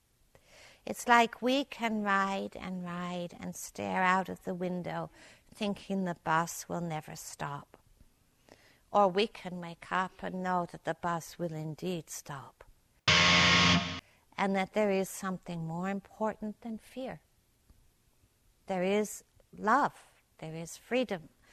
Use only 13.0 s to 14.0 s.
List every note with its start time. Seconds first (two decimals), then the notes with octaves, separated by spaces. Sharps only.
13.08 F2 D#3